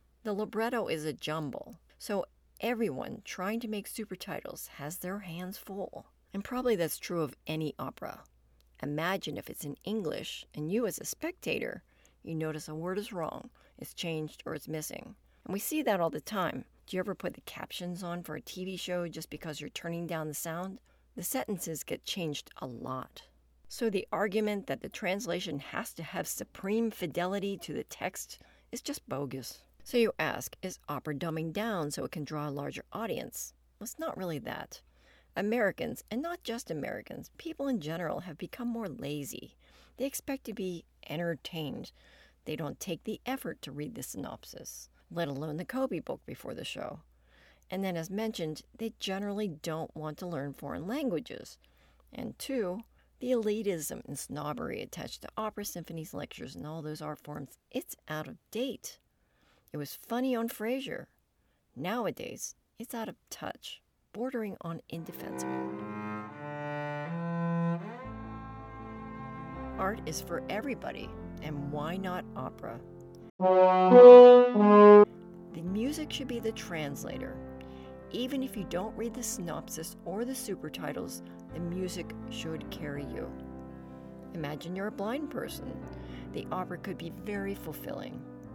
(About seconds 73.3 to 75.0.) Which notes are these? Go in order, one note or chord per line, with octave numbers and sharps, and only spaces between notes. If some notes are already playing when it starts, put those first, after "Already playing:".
F#3
B3
G#3